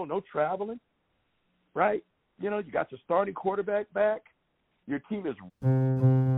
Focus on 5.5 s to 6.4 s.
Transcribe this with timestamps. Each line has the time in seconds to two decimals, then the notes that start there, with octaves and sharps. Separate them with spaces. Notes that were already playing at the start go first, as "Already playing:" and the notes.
5.63 C3
5.98 C3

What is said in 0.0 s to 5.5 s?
No traveling, right? You know, you got your starting quarterback back. Your team is